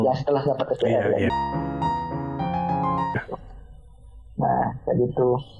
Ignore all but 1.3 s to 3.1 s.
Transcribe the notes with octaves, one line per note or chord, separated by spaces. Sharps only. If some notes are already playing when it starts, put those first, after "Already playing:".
Already playing: C#2 A#5
C#3 E3
E2 A#5
C#3 E3
F2 G5
G#5
C#3 E3 G#5
C6
A#5